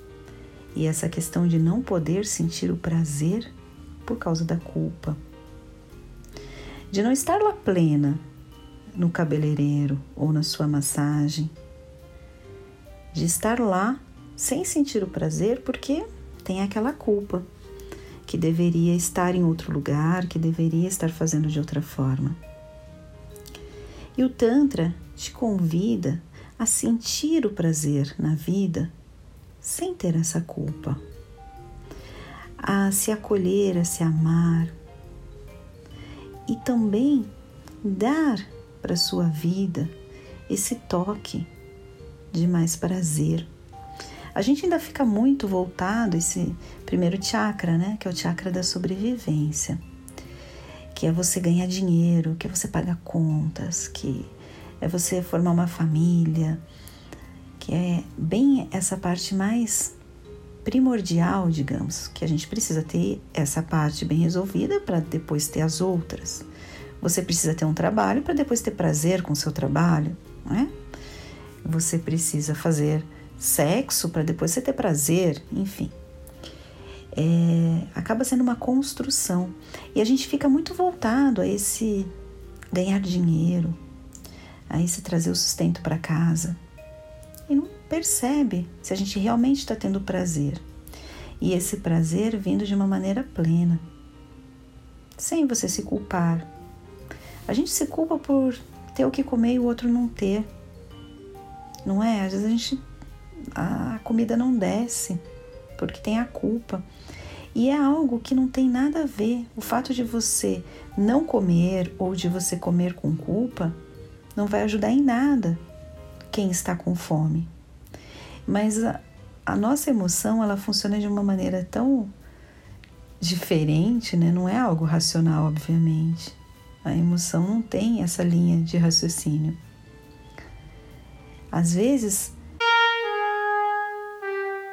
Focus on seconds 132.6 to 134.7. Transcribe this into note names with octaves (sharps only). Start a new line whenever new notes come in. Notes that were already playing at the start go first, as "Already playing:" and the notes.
Already playing: A#4
G#4
G4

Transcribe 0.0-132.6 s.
E essa questão de não poder sentir o prazer por causa da culpa. De não estar lá plena no cabeleireiro ou na sua massagem. De estar lá sem sentir o prazer porque tem aquela culpa que deveria estar em outro lugar, que deveria estar fazendo de outra forma. E o Tantra te convida a sentir o prazer na vida sem ter essa culpa, a se acolher, a se amar. E também dar para sua vida esse toque de mais prazer. A gente ainda fica muito voltado esse primeiro chakra, né, que é o chakra da sobrevivência, que é você ganhar dinheiro, que é você pagar contas, que é você formar uma família, que é bem essa parte mais primordial, digamos, que a gente precisa ter essa parte bem resolvida para depois ter as outras. Você precisa ter um trabalho para depois ter prazer com o seu trabalho, não é? Você precisa fazer sexo para depois você ter prazer, enfim. É, acaba sendo uma construção e a gente fica muito voltado a esse ganhar dinheiro, a esse trazer o sustento para casa percebe se a gente realmente está tendo prazer. E esse prazer vindo de uma maneira plena, sem você se culpar. A gente se culpa por ter o que comer e o outro não ter. Não é? Às vezes a gente a comida não desce porque tem a culpa. E é algo que não tem nada a ver. O fato de você não comer ou de você comer com culpa não vai ajudar em nada quem está com fome. Mas a, a nossa emoção, ela funciona de uma maneira tão diferente, né? Não é algo racional, obviamente. A emoção não tem essa linha de raciocínio. Às vezes,